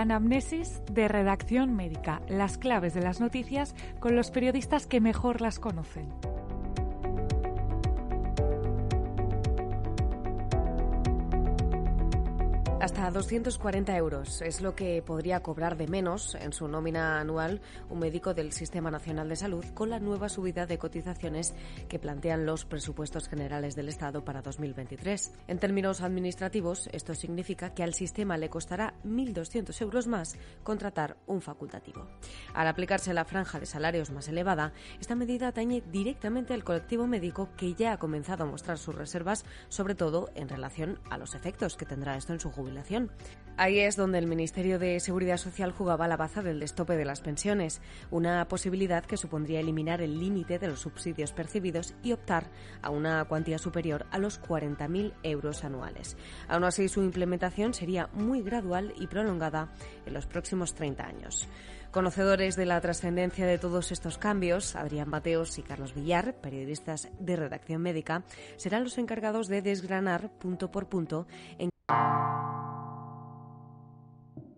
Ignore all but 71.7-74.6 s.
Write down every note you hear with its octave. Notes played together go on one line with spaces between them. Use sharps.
A#2 D3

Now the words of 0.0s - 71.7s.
anamnesis de redacción médica, las claves de las noticias con los periodistas que mejor las conocen. Hasta 240 euros es lo que podría cobrar de menos en su nómina anual un médico del Sistema Nacional de Salud con la nueva subida de cotizaciones que plantean los presupuestos generales del Estado para 2023. En términos administrativos, esto significa que al sistema le costará 1.200 euros más contratar un facultativo. Al aplicarse la franja de salarios más elevada, esta medida atañe directamente al colectivo médico que ya ha comenzado a mostrar sus reservas, sobre todo en relación a los efectos que tendrá esto en su jubilación Ahí es donde el Ministerio de Seguridad Social jugaba la baza del destope de las pensiones, una posibilidad que supondría eliminar el límite de los subsidios percibidos y optar a una cuantía superior a los 40.000 euros anuales. Aún así, su implementación sería muy gradual y prolongada en los próximos 30 años. Conocedores de la trascendencia de todos estos cambios, Adrián Bateos y Carlos Villar, periodistas de redacción médica, serán los encargados de desgranar punto por punto en